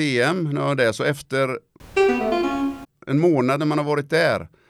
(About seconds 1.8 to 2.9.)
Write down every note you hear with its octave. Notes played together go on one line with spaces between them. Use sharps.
G4
B3
A3
F4
C#4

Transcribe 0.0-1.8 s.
EM, det, så efter